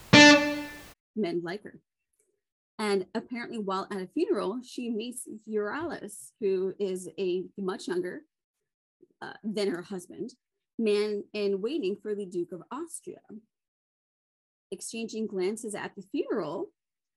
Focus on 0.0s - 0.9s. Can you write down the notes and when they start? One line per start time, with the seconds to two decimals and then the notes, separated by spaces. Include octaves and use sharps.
0.14 D4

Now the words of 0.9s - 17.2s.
men like her. And apparently, while at a funeral, she meets Euryalus, who is a much younger uh, than her husband, man in waiting for the Duke of Austria. Exchanging glances at the funeral,